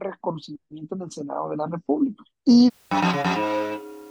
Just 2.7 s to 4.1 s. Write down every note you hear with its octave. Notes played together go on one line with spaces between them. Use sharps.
F#2
F2
C#3
F2
G#2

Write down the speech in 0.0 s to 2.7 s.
reconocimiento en el Senado de la República. Y